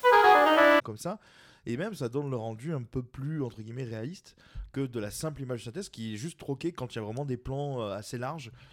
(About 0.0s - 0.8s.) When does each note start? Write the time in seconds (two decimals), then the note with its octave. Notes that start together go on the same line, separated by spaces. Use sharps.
0.05 B4
0.12 G#4 A#4
0.23 F#4 G#4
0.34 D4
0.46 D#4
0.57 D4 E4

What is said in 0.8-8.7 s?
comme ça. Et même, ça donne le rendu un peu plus, entre guillemets, réaliste que de la simple image de synthèse qui est juste troquée quand il y a vraiment des plans assez larges